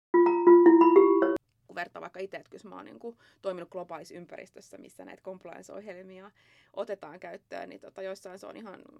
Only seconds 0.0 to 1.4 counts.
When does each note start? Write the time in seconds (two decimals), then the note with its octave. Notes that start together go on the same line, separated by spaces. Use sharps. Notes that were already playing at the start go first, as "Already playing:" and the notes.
0.14 F4
0.26 A#5
0.47 F4
0.66 E4
0.81 B5
0.96 G4
1.22 C#5